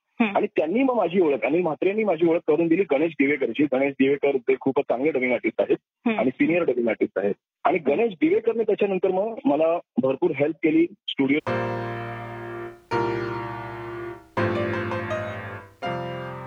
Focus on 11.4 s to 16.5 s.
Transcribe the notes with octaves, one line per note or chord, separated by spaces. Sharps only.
A#1 A#2 G3 A#3 C5
C2 A#2 G3 A#4
A1 G2 F3 A3 C4 C5
D5
C5
C5
D#5
F2 C3 G3 C4 F5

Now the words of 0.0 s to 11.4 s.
आणि त्यांनी मग माझी ओळख अनिल म्हात्रे यांनी माझी ओळख करून दिली गणेश दिवेकरची गणेश दिवेकर ते खूपच चांगले डबिंग आर्टिस्ट आहेत. आणि सिनियर डबिंग आर्टिस्ट आहेत आणि गणेश दिवेकरने त्याच्यानंतर मग मला भरपूर हेल्प केली स्टुडिओ